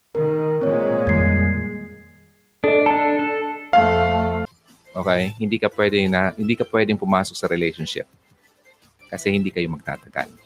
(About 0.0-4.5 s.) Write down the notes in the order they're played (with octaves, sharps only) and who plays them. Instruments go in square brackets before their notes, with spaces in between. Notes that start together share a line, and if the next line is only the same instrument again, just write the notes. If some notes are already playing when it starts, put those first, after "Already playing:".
[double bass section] D#3 [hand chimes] A#4
[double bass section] A#2 G#3 [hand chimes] C4 C#5
[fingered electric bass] F2 D#3 G3 [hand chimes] G#6 C7
[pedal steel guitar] D4 [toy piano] A4 D#5
[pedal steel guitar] D4 A4 [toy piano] A5
[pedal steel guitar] A4
[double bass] F2 A3 [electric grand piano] F5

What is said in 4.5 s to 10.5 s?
Okay? Hindi ka pwede na, hindi ka pwedeng pumasok sa relationship. Kasi hindi kayo magtatagal.